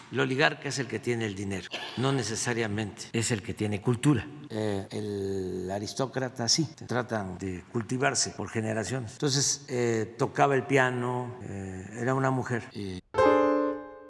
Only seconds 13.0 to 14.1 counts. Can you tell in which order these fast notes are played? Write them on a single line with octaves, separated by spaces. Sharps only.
A4 C5 G#4 D4